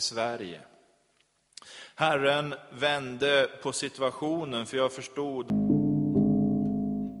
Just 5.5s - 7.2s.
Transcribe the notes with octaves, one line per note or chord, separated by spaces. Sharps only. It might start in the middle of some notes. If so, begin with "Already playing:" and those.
Already playing: G#1
D3
G#1